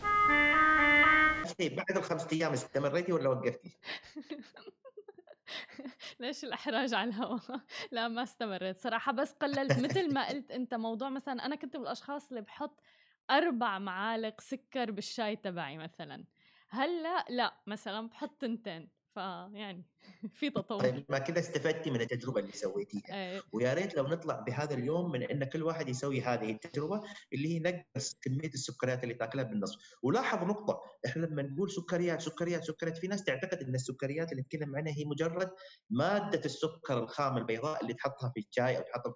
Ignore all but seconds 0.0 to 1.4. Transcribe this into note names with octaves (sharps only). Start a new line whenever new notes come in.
G#4
D4
D#4
D4
D#4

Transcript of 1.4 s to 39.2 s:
شيء بعد الخمس أيام استمريتي ولا وقفتي؟ ليش الإحراج على الهواء؟ لا ما استمريت صراحة. بس قللت. مثل ما قلت أنت موضوع مثلا أنا كنت من الأشخاص اللي بحط أربع معالق سكر بالشاي تبعي مثلا. هلأ لا مثلا بحط تنتين. فيعني في تطور. طيب ما كذا استفدتي من التجربة اللي سويتيها. أيه. ويا ريت لو نطلع بهذا اليوم من إن كل واحد يسوي هذه التجربة اللي هي نقص كمية السكريات اللي تأكلها بالنصف ولاحظ نقطة إحنا لما نقول سكريات سكريات سكريات في ناس تعتقد إن السكريات اللي نتكلم عنها هي مجرد مادة السكر الخام البيضاء اللي تحطها في الشاي أو تحطها